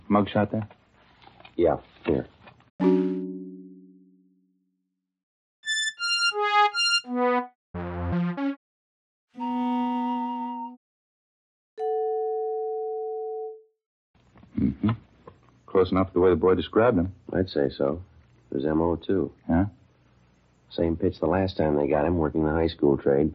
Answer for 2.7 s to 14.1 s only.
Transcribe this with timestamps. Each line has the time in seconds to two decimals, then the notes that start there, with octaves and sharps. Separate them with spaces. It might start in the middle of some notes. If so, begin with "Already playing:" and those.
2.80 F#3 C#4 D4 F#4
5.65 A6
6.00 F6
6.33 G#4
6.74 F6
7.07 B3
7.74 F2
8.12 F3
8.37 C#4
9.39 B3 A#5
11.78 A4 F#5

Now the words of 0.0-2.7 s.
Mugshot there? Yeah, here.